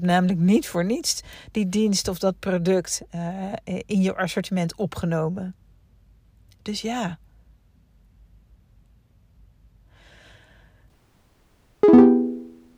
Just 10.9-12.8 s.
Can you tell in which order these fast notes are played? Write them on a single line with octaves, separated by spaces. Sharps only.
G#4 E4 B3 G4